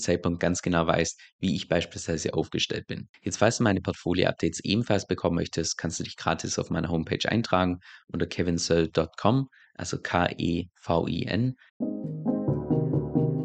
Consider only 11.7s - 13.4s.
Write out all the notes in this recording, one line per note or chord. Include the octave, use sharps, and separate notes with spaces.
G#3 C4 D#4
D#3
G#3 C4 D#4
D2
C3 D#3
D2
C3 D#3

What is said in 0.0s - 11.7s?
Zeitpunkt ganz genau weißt, wie ich beispielsweise aufgestellt bin. Jetzt, falls du meine Portfolio-Updates ebenfalls bekommen möchtest, kannst du dich gratis auf meiner Homepage eintragen unter kevinsoe.com, also K-E-V-I-N